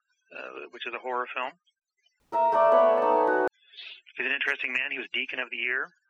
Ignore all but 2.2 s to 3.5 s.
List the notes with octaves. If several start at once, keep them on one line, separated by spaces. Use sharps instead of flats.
A#4 E5 A#5
A3 A4 D5
B3 C#5 B5
D#4 A5
G#5
F#4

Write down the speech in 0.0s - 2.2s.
uh, which is a horror film.